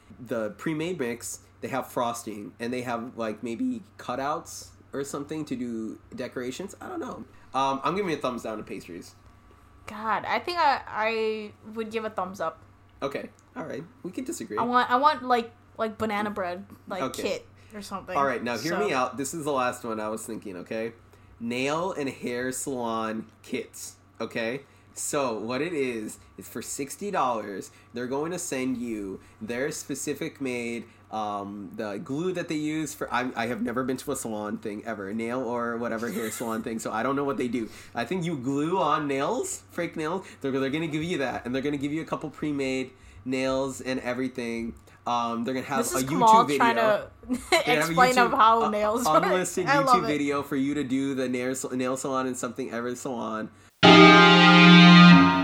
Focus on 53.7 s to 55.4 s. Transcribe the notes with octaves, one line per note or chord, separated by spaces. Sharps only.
F3 D#4 G4 G#4
F#2